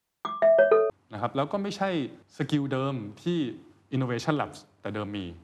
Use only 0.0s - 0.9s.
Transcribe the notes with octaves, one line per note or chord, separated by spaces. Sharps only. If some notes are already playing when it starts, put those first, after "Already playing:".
D6
E5
C#5
A4